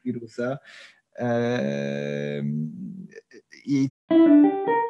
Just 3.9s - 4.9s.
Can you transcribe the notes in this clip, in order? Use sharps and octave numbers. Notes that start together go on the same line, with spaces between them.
E4
D4
G4
A#4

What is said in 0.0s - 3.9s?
wirusa. I